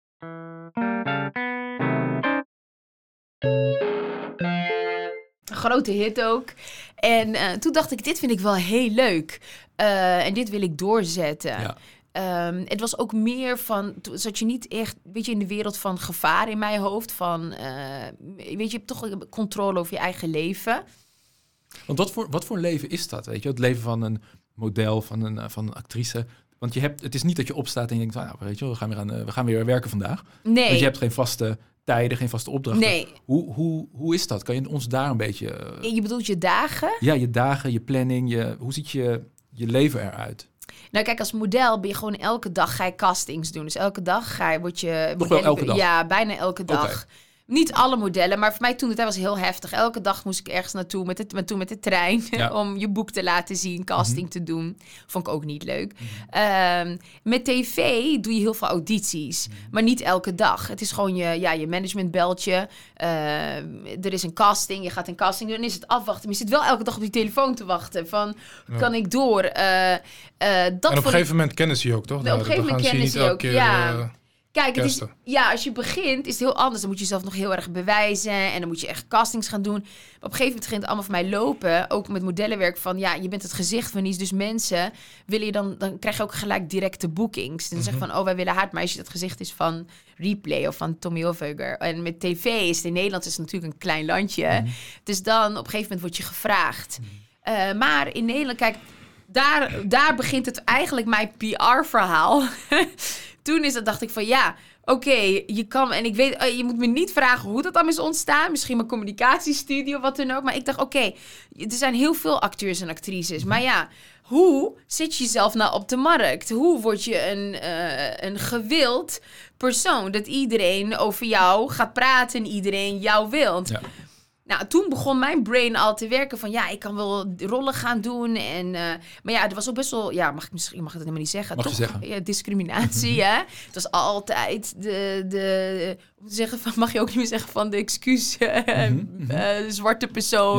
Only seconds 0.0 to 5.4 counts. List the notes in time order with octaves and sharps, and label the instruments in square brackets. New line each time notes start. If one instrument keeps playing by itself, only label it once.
[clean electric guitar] E3
G3 A#3
C#3 G3 A4 F5
B3
C3 D#3 F#3 A3 B3
C#4 D#4 C5 D5 C6
[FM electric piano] C3 A4 [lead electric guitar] C#5
[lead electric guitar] E2 G2 [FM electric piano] G#4
[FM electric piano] F3 [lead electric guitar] C5 F5
[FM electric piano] A4 C7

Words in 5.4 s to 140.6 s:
Grote hit ook. En eh, toen dacht ik, dit vind ik wel heel leuk. Eh, en dit wil ik doorzetten. Ja. Ehm, het was ook meer van, zat je niet echt, weet je, in de wereld van gevaar in mijn hoofd. Van, weet je, je hebt toch controle over je eigen leven. Want wat voor, wat voor leven is dat? Weet je, het leven van een model, van een, van een actrice. Want je hebt, het is niet dat je opstaat en je denkt, nou, weet je, we gaan weer, aan, we gaan weer werken vandaag. Nee, Want je hebt geen vaste tijden, geen vaste opdrachten. nee. Hoe, hoe, hoe is dat? Kan je ons daar een beetje... Je bedoelt je dagen? ja, je dagen, je planning, je, hoe ziet je, je leven eruit? Nou, kijk, als model ben je gewoon elke dag ga je castings doen. Dus elke dag ga je, word je... Nog wel elke dag? Ja, bijna elke dag. Niet alle modellen, maar voor mij toen het was heel heftig. Elke dag moest ik ergens naartoe met, het, met, toen met de trein Ja. Mhm. om je boek te laten zien, casting te doen. Vond ik ook niet leuk. Ehm, met tv doe je heel veel audities, Mhm. maar niet elke dag. Het is gewoon je, ja, je managementbeltje. Ehm, er is een casting, je gaat een casting doen en is het afwachten. Maar je zit wel elke dag op die telefoon te wachten van, Ja. kan ik door? Eh, eh, dat en op een gegeven moment kennen ze je ook, toch? op een gegeven dan gaan moment kennen ze je ook, keer, ja. Kijk, het is, ja, als je begint is het heel anders. Dan moet je jezelf nog heel erg bewijzen. En dan moet je echt castings gaan doen. Maar op een gegeven moment begint het allemaal voor mij lopen. Ook met modellenwerk van, ja, je bent het gezicht van iets. Dus mensen willen je dan, dan krijg je ook gelijk directe bookings. En dan zeggen Mhm. van, oh, wij willen haar. Maar als je dat gezicht is van Replay of van Tommy Hilfiger. En met tv is het in Nederland is het natuurlijk een klein landje. Mhm. Dus dan op een gegeven moment word je gevraagd. Eh, maar in Nederland, kijk, daar, daar begint het eigenlijk mijn PR-verhaal. Toen is dat, dacht ik van ja, oké, je kan, en ik weet, eh, je moet me niet vragen hoe dat dan is ontstaan. Misschien mijn communicatiestudie of wat dan ook. Maar ik dacht, oké, er zijn heel veel acteurs en actrices. Maar ja, hoe zet je jezelf nou op de markt? Hoe word je een, eh, een gewild persoon? Dat iedereen over jou gaat praten en iedereen jou wilt. Ja. Nou, toen begon mijn brain al te werken van ja, ik kan wel rollen gaan doen. En, eh, maar ja, er was ook best wel, ja, mag ik misschien mag ik het helemaal niet zeggen. Mag Toch, zeggen. Ja, discriminatie, hè? Het was altijd de, de, hoe te zeggen van, mag je ook niet meer zeggen van de excuus eh, Mhm, eh, zwarte persoon.